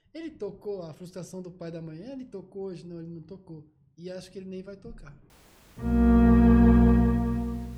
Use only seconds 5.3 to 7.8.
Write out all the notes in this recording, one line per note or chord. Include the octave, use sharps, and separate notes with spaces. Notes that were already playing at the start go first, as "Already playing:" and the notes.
B1 A#3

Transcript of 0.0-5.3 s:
ele tocou a frustração do pai e da mãe. "Ah, Ele tocou hoje, não, ele não tocou. E acho que ele nem vai tocar.